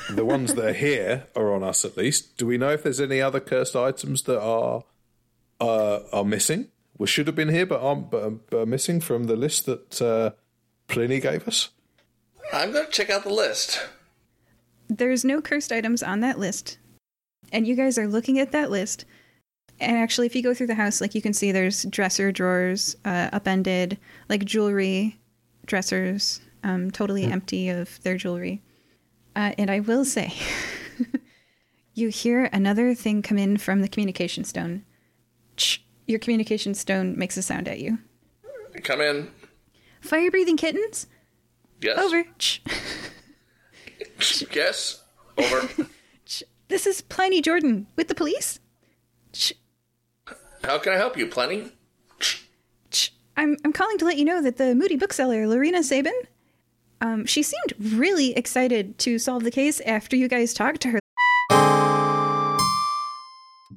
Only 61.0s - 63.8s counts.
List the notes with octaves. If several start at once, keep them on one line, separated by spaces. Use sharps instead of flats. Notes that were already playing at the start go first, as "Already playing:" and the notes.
B5
D3 G#3 C4 D6
C6